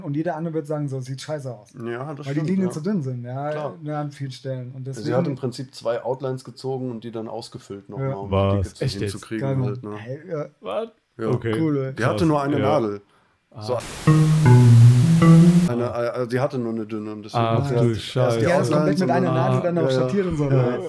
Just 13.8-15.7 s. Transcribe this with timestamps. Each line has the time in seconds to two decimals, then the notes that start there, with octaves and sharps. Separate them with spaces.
14.07 D#3
14.46 B2
14.65 A#2
14.84 B2
15.03 E3
15.22 E3
15.41 F3